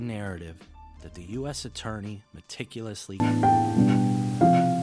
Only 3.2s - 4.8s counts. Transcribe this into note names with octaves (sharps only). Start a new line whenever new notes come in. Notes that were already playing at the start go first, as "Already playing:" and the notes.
Already playing: A2 E3 B3 D4 A5
G5
B2 G3 B3 D4
C3 F3 C4 F5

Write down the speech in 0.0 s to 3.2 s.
narrative that the U.S. Attorney meticulously